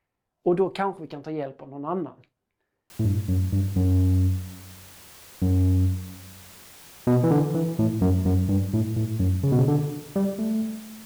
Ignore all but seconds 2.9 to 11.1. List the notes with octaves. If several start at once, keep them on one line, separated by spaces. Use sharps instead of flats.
A2
G2
F#2
G2
F#2
F#2
B2
E3
D3
E3
A2
F#2
F#2
G2
A2
A2
F#2
C#3
B2
C#3
D3
G3
A3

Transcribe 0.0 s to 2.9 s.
Och då kanske vi kan ta hjälp av någon annan.